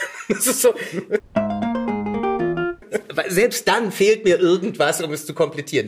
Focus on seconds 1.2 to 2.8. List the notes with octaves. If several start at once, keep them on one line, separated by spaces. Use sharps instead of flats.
G#2 E5
F5
A#3 F5
C5
G#2 G#4
G#4
A#3
G4
E2 F4
F4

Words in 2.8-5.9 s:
selbst dann fehlt mir irgendwas, um es zu komplettieren.